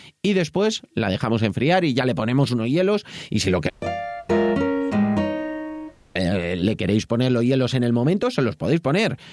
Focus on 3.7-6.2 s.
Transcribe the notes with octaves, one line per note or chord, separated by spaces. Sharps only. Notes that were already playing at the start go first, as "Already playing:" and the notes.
D5 D#5 F5
F#3 G#3 F4 A#4 E5
C#4 A#4
A2 G3 G#3
D#4 C#5